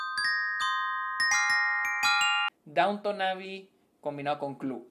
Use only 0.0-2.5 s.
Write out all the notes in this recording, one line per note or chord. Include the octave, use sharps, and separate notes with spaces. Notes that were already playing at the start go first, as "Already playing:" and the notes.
Already playing: C6 D#6 G6
G#6
A#6
C6 D#6 G6
A#6
G#5 D6 F6 C7
A#6
D7
G#5 D6 F6 D#7
F7